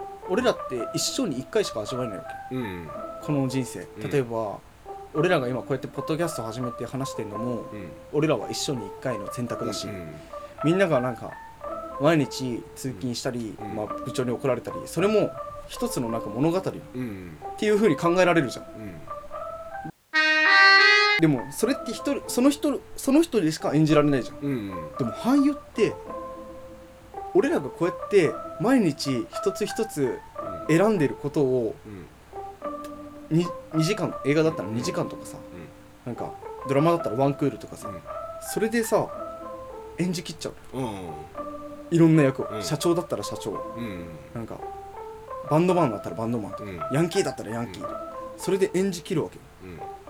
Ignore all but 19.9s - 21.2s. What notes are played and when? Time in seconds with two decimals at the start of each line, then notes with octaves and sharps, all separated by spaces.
20.14 D#4
20.46 G4
20.79 G#4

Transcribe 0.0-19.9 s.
俺らって一生に一回しか味わえないわけ。うん。この人生。うん。例えば、俺らが今こうやってポッドキャスト始めて話してるのもうん。俺らは一生に一回の選択だし、うんみんながなんか毎日通勤したり、うん。まあ、部長に怒られたりそれも一つのなんか物語。っうん。ていう風に考えられるじゃん。うん。